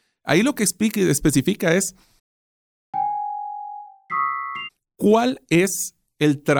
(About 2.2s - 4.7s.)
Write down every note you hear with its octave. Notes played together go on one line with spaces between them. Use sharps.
G5 G#5
C#6 D#6 E6 B6 C7
C7 F7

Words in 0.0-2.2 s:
Ahí lo que explica y especifica es